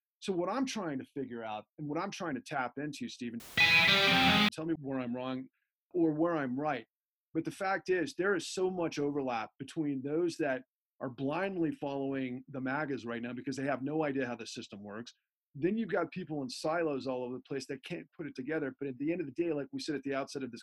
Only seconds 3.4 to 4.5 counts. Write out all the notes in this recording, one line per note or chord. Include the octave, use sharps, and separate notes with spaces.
E5 G#5
G3
F3 C4
G#3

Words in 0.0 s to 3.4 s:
So, what I'm trying to figure out and what I'm trying to tap into, Stephen,